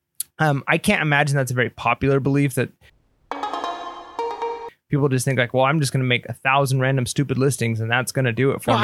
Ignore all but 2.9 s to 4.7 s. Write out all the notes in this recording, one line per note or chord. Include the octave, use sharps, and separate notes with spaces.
C#4
G#4
F4
F4
A#4
G#4
A#4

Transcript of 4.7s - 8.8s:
people just think like, well, I'm just going to make a thousand random stupid listings and that's going to do it for no, me.